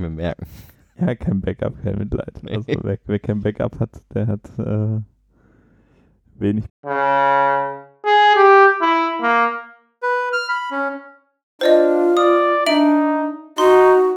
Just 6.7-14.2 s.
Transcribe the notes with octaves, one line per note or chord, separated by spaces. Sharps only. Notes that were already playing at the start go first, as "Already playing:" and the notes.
C#3
G#4
G4
E4
A#3
B4
F6
B5
C#4
D4 F4 C5 D5 D#5
D5 D#6
D4 D#4 E5 D7 F#7
D#4 F#4 C6